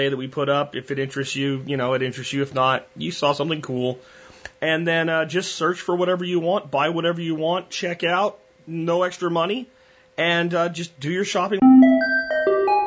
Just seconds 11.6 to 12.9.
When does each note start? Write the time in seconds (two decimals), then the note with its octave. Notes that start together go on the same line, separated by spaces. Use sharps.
11.62 C4
11.82 E5
12.01 G6
12.31 D#5
12.47 G4
12.68 G#5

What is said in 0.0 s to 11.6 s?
day that we put up. If it interests you, you know, it interests you. If not, you saw something cool. And then uh, just search for whatever you want, buy whatever you want, check out, no extra money, and uh, just do your shopping